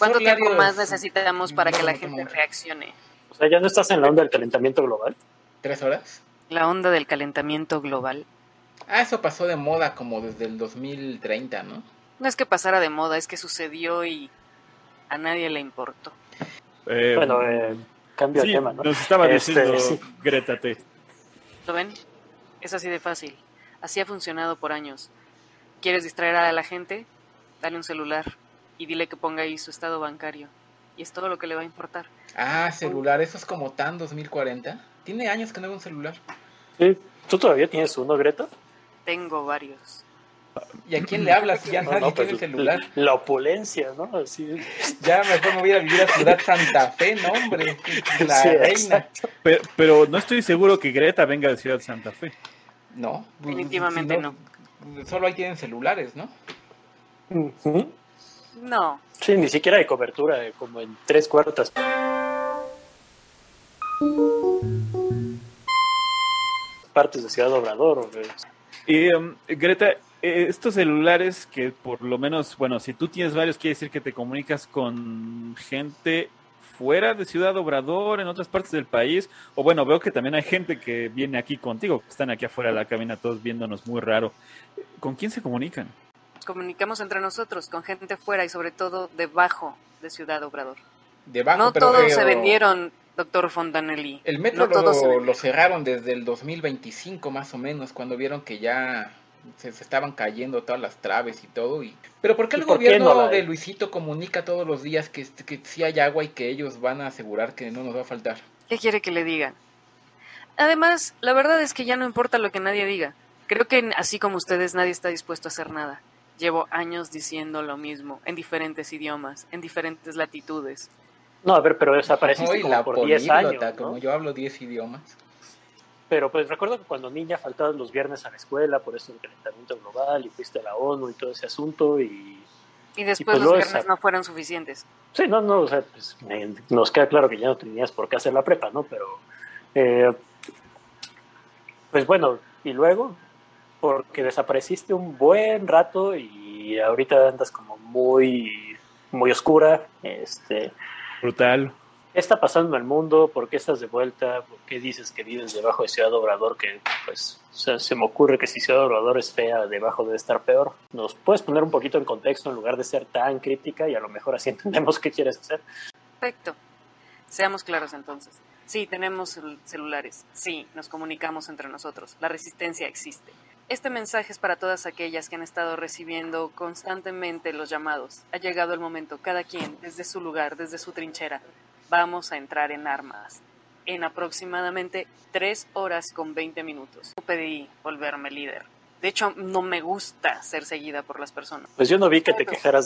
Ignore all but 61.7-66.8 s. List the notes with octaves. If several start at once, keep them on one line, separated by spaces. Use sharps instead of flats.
C4 D4 C5
D#6
D4
A#4
F#4
A2
F#4
A#2
C6